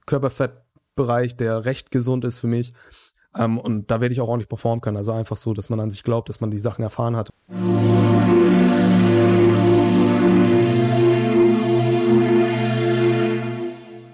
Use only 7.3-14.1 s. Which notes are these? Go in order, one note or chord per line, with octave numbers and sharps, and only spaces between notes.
A2 F#3 B3 D4 F4
B2 A3 F4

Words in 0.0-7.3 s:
Körperfettbereich, der recht gesund ist für mich. Ähm, und da werde ich auch ordentlich performen können. Also einfach so, dass man an sich glaubt, dass man die Sachen erfahren hat.